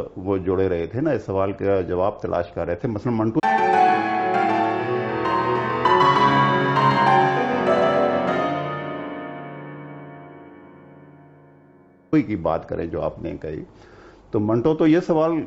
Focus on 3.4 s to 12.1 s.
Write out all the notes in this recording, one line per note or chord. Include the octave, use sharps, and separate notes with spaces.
A3 G5 A5
F#3 G5 A5
A2 F#5 G#5
A2
A3
F#3
A2 F5 G5
A2 G5 A5
F#3
B2
A3
E2
F#3 A#5 C6
B2
A3
E2
F#3 A5 B5
C#3 B5 C#6
C#2 B5 C#6
C#2
F#3
C#3
C#2 A#5 C6
C#2 A#5 C6
F#3 G5 A5
C#3
B3
F#2
F#3 D5 E5
C#3 D5 E5
B3
F#2
F3 D#5 F5
D3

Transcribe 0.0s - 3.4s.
وہ جڑے رہے تھے نا، اس سوال کا جواب تلاش کر رہے تھے۔ مثلا منٹو